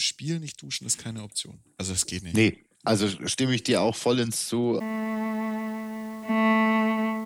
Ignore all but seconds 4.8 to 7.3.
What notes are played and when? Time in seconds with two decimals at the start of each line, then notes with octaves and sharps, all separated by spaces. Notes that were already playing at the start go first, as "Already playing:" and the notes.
Already playing: A3
6.26 A3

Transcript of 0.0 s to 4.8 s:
Spiel nicht duschen ist keine Option. Also das geht nicht. Nee, also stimme ich dir auch voll ins zu.